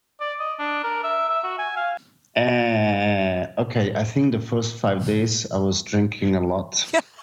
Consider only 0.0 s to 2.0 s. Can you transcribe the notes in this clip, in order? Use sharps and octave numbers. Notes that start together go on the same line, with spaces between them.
D5
D#5
D4
A#4
E5
E5
F#4
G#5
F5